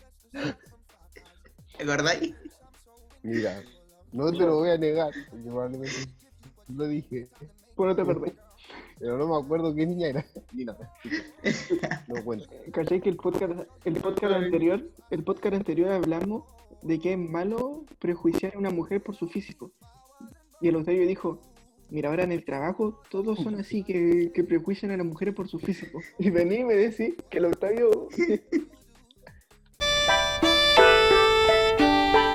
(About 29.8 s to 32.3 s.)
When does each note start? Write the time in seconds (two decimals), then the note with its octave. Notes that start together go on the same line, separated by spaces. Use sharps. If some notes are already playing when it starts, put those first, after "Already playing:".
Already playing: D5
30.08 E5 G5 B5
30.43 E4 D5
30.76 G4 A4 B4 E5 A5
31.11 G4
31.45 E5 A5
31.79 D4 G4
32.14 A4 G5 B5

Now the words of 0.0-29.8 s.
¿Te acordáis? Mira, no te lo voy a negar. porque probablemente lo dije. Pues no te acordás. Pero no me acuerdo qué niña era. Ni nada. No cuento. ¿Cachai que el podcast, el podcast anterior, el podcast anterior hablamos de que es malo prejuiciar a una mujer por su físico? Y el Octavio dijo, mira, ahora en el trabajo todos son así que, que prejuician a las mujeres por su físico. Y vení y me decís que el Octavio...